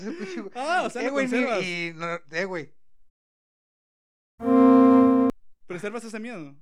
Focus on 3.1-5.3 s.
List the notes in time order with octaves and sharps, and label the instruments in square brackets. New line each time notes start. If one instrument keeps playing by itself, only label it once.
[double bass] A#3 C4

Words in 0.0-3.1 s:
Ese pinche... Ah, o sea, eh, lo güey, conservas. y no, eh, güey.